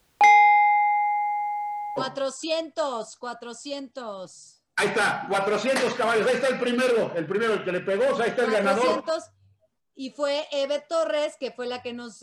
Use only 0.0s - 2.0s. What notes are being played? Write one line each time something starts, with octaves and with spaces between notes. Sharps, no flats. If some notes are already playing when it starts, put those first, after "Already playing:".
G#5 C7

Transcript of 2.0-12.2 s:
400, 400. Ahí está, 400 caballos. Ahí está el primero, el primero, el que le pegó. Ahí está el 400, ganador. Y fue Eve Torres, que fue la que nos.